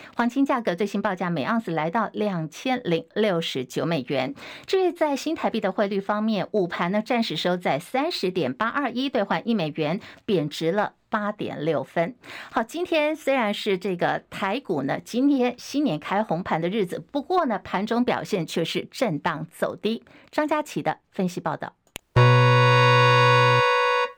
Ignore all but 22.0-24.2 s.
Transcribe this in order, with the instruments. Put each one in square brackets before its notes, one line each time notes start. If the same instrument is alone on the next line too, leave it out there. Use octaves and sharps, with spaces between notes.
[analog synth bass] B2 [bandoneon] B4 C#5 A#5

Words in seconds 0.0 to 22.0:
黄金价格最新报价每盎司来到两千零六十九美元。至于在新台币的汇率方面，午盘呢暂时收在三十点八二一兑换一美元，贬值了八点六分。好，今天虽然是这个台股呢，今天新年开红盘的日子，不过呢，盘中表现却是震荡走低。张佳琪的分析报道。